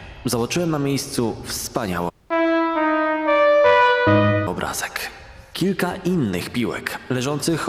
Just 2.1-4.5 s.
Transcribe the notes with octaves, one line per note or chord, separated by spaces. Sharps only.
E4
D#4
D5
B4
G#2 D#5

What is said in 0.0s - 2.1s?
Zobaczyłem na miejscu wspaniały